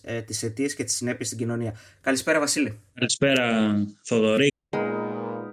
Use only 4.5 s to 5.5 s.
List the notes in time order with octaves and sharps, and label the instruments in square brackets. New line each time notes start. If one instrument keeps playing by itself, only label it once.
[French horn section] A#2 [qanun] G#3 [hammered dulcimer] B3 D#4 A#4